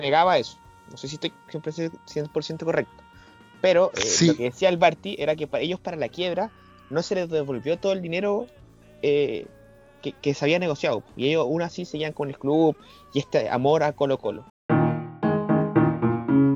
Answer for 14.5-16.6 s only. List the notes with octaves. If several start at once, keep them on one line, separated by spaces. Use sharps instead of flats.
A#2 D#3
D#3 G#3
D#3 G#3
A#2 D#3
A#2
C#3